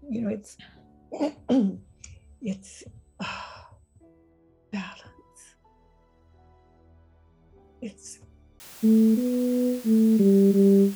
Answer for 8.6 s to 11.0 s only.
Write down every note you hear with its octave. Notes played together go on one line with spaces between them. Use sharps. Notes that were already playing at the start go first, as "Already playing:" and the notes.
A3
B3
A3
G3
G3